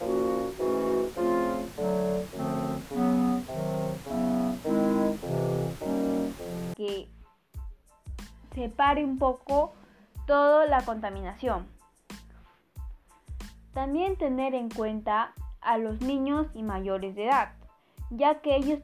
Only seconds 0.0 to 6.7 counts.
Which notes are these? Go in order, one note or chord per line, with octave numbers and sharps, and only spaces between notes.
A#2 F3 A#3 C#4 F#4
G#2 E3 A3 C#4 F#4
C#3 F3 A3 C4 F4
D3 F#3 A3
F#2 D3 F3 A3 C4
C#3 F#3 B3
C3 D#3 F#3
C#3 F#3 B3 E4
D#3 G#3 C4 E4
F2 C3 E3
F#2 D#3 G3 A#3 C#4
F2 C3 F3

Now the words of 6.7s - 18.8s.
que se pare un poco toda la contaminación. También tener en cuenta a los niños y mayores de edad, ya que ellos